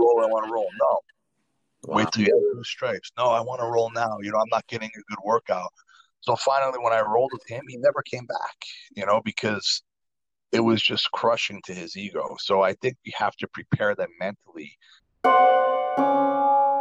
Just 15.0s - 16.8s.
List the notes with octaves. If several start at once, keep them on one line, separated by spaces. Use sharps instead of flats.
C5 D5 F#5
C#4 D6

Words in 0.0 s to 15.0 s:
roll i want to roll. No. Wow. wait till you have two stripes no i want to roll now. You know i'm not getting a good workout so finally when i rolled with him he never came back you know because it was just crushing to his ego. So I think we have to prepare them mentally